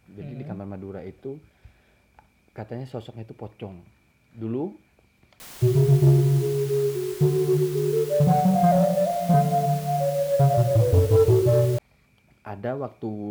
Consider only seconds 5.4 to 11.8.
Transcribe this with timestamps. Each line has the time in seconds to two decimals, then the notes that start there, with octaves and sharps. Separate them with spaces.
5.62 B2 F#4
5.75 C#3 G#4
5.88 C#3 F#4
6.02 C#3 F4
6.42 G#4
6.68 G#4
6.94 F#4
7.21 D3 F#4
7.35 F#4
7.48 F#4
7.61 F#4
7.74 G#4
7.91 A4
8.09 D5
8.20 D3
8.27 F3 F#5
8.45 F#3
8.54 F5
8.63 F3
8.72 C#5
8.80 D5
8.96 D5
9.07 F5
9.29 F3
9.34 D3
9.86 F5
10.00 C#5
10.13 C#5
10.26 C#5
10.39 C#3 F5
10.52 D5
10.57 B2
10.66 C#5
10.75 A2
10.80 B4
10.92 F#2 A4
11.10 G#2 A4
11.28 A2 F#4
11.46 B2 D5